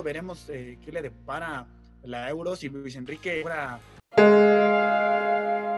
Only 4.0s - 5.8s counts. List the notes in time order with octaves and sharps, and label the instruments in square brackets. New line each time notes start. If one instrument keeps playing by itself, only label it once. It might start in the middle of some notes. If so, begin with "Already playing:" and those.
[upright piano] G#3 [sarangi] F5